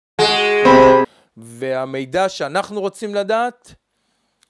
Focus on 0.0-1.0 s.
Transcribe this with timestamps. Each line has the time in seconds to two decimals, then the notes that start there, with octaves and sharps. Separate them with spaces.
0.19 G#3 F#4
0.65 C3 C4 B5